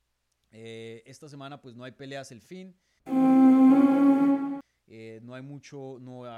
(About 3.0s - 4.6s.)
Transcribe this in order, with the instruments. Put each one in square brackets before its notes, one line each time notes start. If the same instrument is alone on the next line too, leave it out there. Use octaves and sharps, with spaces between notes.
[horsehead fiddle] C4
C#4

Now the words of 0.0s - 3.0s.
Eh, esta semana pues no hay peleas el fin.